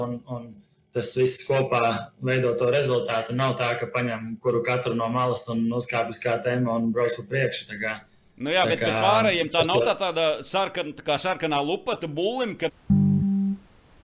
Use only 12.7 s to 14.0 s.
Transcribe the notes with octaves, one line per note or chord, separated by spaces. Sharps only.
G2 D3 G3
G3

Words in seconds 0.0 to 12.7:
Un, un tas viss kopā veido to rezultātu. Nav tā, ka paņem kuru katru no malas un uzkāpjas kā tēma un brauc pa priekšu. Nu jā, bet kā, pārējiem tā nav tā tāda sarkan, tā sarkanā lupata bulim, ka